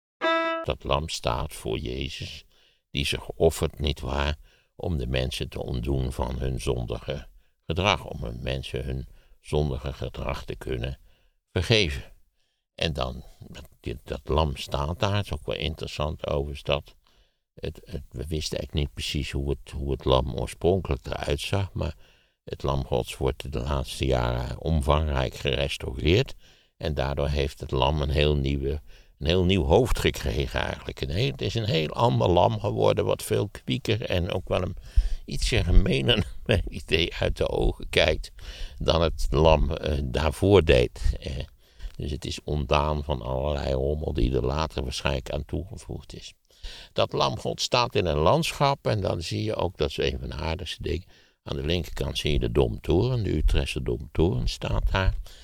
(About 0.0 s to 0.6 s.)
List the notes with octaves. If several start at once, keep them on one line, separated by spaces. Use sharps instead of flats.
E4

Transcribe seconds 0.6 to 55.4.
Dat lam staat voor Jezus, die zich offert, nietwaar, om de mensen te ontdoen van hun zondige gedrag. Om hun mensen hun zondige gedrag te kunnen vergeven. En dan, dat, lam staat daar, het is ook wel interessant overigens dat het, het, we wisten eigenlijk niet precies hoe het, hoe het lam oorspronkelijk eruit zag, maar het lam gods wordt de laatste jaren omvangrijk gerestaureerd. En daardoor heeft het lam een heel, nieuwe, een heel nieuw hoofd gekregen eigenlijk. het is een heel ander lam geworden, wat veel kwieker en ook wel een ietsje gemener idee uit de ogen kijkt dan het lam eh, daarvoor deed. Eh, dus het is ontdaan van allerlei rommel die er later waarschijnlijk aan toegevoegd is. Dat lamgod staat in een landschap en dan zie je ook, dat is een van de aardigste dingen, aan de linkerkant zie je de Domtoren, de Utrechtse Domtoren staat daar.